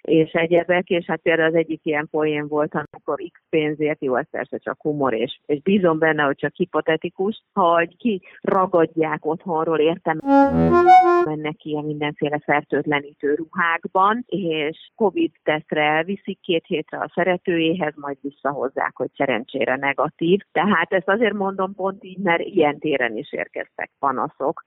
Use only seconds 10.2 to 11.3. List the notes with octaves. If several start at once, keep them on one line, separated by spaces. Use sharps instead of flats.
C#4
E2
F4
F#5
F4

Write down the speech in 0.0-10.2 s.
És egyebek, és hát például az egyik ilyen poén volt, amikor X pénzért, jó, ez persze csak humor, és, és bízom benne, hogy csak hipotetikus, hogy ki ragadják otthonról, értem